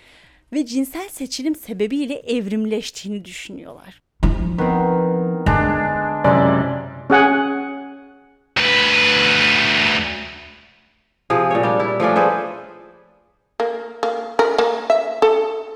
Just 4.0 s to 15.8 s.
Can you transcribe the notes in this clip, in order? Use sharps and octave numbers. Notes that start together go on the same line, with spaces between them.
F3 E4
D#3 B3 C4
D3 G#3 D4
F#2 C3 G#3 C4 E4 D5
C#4 G#4 F#5 G#5
D2 B4
C3 F3 G#4
A#2 C#5
G3 D4
E4
F3 A3 C#4 D4
G#4 A4 B4 C5
A#3
A#3
A#4
A#3
E5
A4